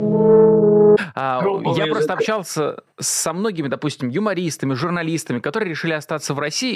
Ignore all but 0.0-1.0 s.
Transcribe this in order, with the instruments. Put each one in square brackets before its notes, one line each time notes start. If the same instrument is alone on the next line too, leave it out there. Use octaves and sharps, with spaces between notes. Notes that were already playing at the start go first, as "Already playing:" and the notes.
Already playing: [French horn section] C3 E3 G#3
A4
G#4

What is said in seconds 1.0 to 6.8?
А, Жоповый Я язык. просто общался со многими, допустим, юмористами, журналистами, которые решили остаться в России,